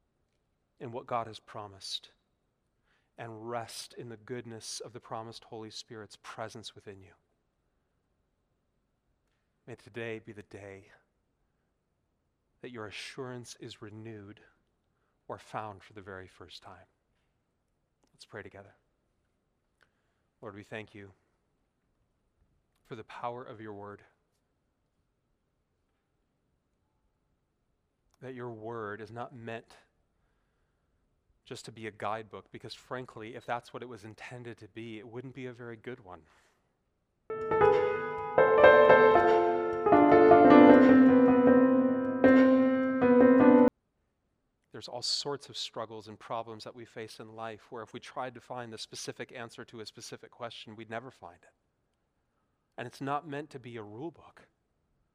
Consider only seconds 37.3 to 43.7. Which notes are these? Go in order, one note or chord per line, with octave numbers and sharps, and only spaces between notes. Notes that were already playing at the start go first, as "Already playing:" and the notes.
Already playing: A4
A4
G#4 B4
A4 C5
D5
A4 C5
A4 C5
F4 A4
G#4
D4 F4
F4 A4
D4 F4
C4
B3 D4
C4
C4
B3
B3
C4
C4
B3
C4
B3 D4